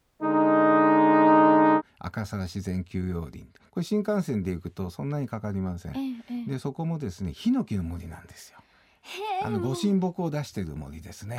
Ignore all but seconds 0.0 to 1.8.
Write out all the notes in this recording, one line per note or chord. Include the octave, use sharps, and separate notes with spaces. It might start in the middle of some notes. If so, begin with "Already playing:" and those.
D3 G#3 D#4